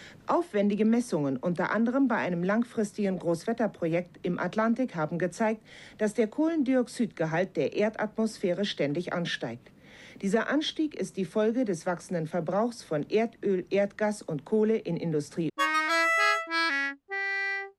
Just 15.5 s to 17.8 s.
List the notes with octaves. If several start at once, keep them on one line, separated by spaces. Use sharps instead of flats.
D#4 C#5
D#5
E4 E5
G#4
E4
C#4
G4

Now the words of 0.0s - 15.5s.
Aufwendige Messungen, unter anderem bei einem langfristigen Großwetterprojekt im Atlantik, haben gezeigt, dass der Kohlendioxidgehalt der Erdatmosphäre ständig ansteigt. Dieser Anstieg ist die Folge des wachsenden Verbrauchs von Erdöl, Erdgas und Kohle in Industrie